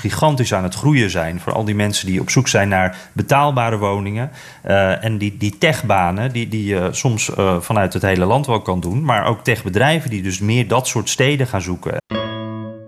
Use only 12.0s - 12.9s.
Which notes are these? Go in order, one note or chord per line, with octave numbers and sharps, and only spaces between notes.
A2 C#5